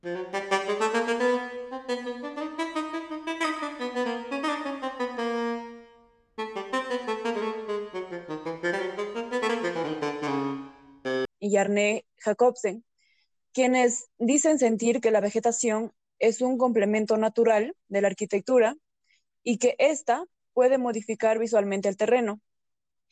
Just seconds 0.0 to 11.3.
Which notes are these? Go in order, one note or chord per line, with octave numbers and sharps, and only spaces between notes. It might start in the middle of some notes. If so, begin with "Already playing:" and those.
F3
F#3
G3
G3
G#3
A3
A#3
A#3
B3
C4
B3
B3
D4
D4
D#4
E4
D#4
E4
D#4
E4
E4
D#4
D4
B3
B3
A#3
C#4
D#4
D4
C#4
C4
B3
A#3
A3
G3
C4
B3
A3
A#3
G#3
A3
G#3
F#3
F3
D#3
E3
F3
G3
F#3
G#3
A#3
B3
A3
A#3
F3
E3
D3
D#3
D3
D3
C#3
C3